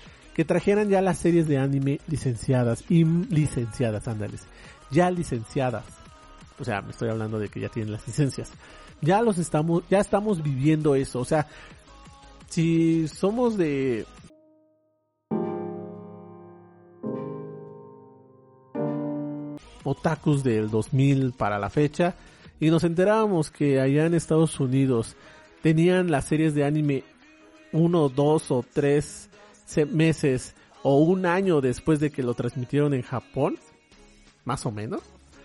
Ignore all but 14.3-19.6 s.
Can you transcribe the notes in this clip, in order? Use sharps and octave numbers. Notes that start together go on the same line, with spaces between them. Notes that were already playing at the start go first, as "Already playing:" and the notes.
Already playing: D#4
G#2 F3 G#3 D#4 G4
C3 D#3 G#3 C4
D3 G3 A#3 D4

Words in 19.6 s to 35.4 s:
otakus del 2000 para la fecha y nos enterábamos que allá en Estados Unidos tenían las series de anime uno, dos o tres meses o un año después de que lo transmitieron en Japón, más o menos,